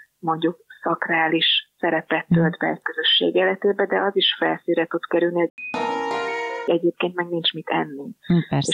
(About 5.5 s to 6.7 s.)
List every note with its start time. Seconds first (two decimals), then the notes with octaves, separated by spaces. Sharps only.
5.58 D#7
5.74 E3 B3 A#4 A5
5.89 C#4
6.11 F4 G4 F5 F#5
6.28 E4 C#7
6.49 C5